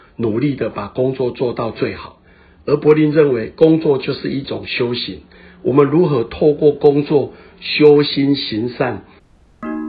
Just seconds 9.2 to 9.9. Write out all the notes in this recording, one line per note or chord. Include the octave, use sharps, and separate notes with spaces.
A#3 D#4 F#4